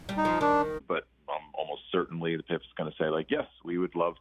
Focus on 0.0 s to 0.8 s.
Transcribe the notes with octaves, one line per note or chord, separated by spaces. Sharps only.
G3
D#4
F3
D#3 D4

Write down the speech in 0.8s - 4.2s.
But um, almost certainly, the PIF is going to say, like, yes, we would love